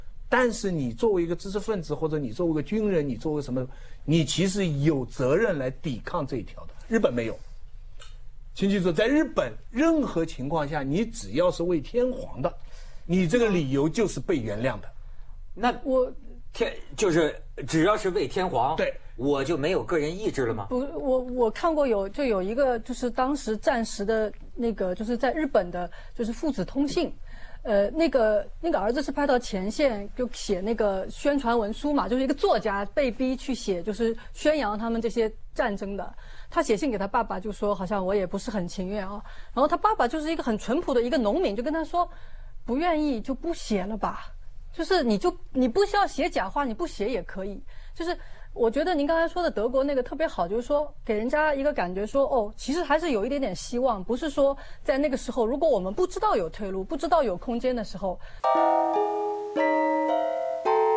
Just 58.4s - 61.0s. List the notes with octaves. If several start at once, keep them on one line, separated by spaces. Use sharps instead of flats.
C5 D#5 E5 G5 A#5 D6
E4 D#5 F#5
G#4 G#5
D#4 C#5 D#5 A#5 B6
C5 E5 F5
F#4 A4 G5 A5 A#5 C6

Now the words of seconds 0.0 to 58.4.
但是你作为一个知识分子，或者你作为一个军人，你作为什么，你其实有责任来抵抗这一条的。日本没有，请记住，在日本任何情况下，你只要是为天皇的，你这个理由就是被原谅的。那我。天就是只要是为天皇，对，我就没有个人意志了吗？不，我我看过有就有一个就是当时暂时的那个就是在日本的，就是父子通信，呃，那个那个儿子是派到前线就写那个宣传文书嘛，就是一个作家被逼去写，就是宣扬他们这些战争的。他写信给他爸爸，就说好像我也不是很情愿啊。然后他爸爸就是一个很淳朴的一个农民，就跟他说，不愿意就不写了吧，就是你就你不需要写假话，你不写也可以。就是我觉得您刚才说的德国那个特别好，就是说给人家一个感觉说，哦，其实还是有一点点希望，不是说在那个时候，如果我们不知道有退路，不知道有空间的时候。